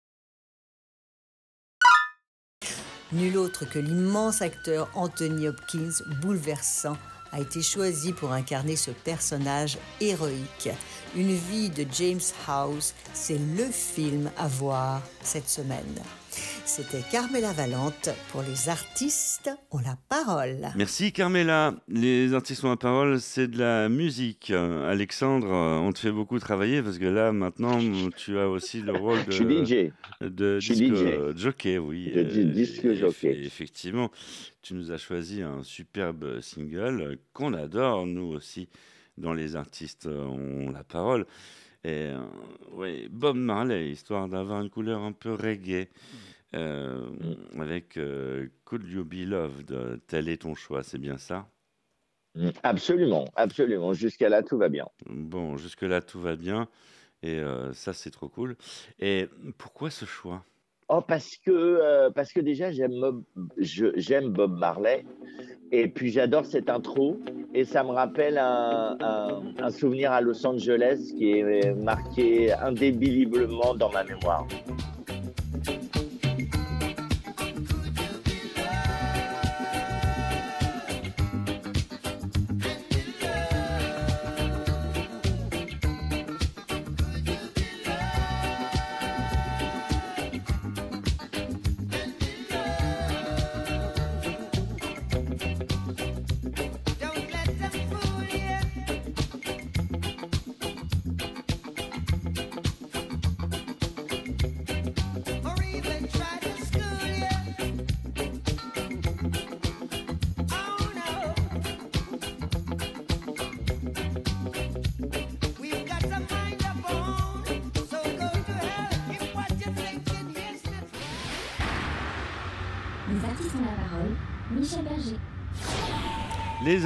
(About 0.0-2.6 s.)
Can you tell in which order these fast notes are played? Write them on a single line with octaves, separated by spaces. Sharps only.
F#6 B5 F6 D#6 A6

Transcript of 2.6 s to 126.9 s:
Nul autre que l'immense acteur Anthony Hopkins, bouleversant, a été choisi pour incarner ce personnage héroïque. Une vie de James House, c'est le film à voir cette semaine. C'était Carmela Valente pour les artistes ont la parole. Merci Carmela. Les artistes ont la parole, c'est de la musique. Alexandre, on te fait beaucoup travailler parce que là maintenant tu as aussi le rôle de, DJ. de disque jockey, oui. De disque jockey. Effectivement, tu nous as choisi un superbe single qu'on adore nous aussi dans les artistes ont la parole. Et euh, oui, Bob Marley, histoire d'avoir une couleur un peu reggae. Euh, mm. avec euh, Could You Be Loved Tel est ton choix, c'est bien ça? Mm. Absolument, absolument. Jusqu'à là, tout va bien. Bon, jusque là, tout va bien. Et euh, ça, c'est trop cool. Et pourquoi ce choix? Oh, parce que, parce que déjà, j'aime Bob Marley. Et puis, j'adore cette intro. Et ça me rappelle un, un souvenir à Los Angeles qui est marqué indébiliblement dans ma mémoire. Les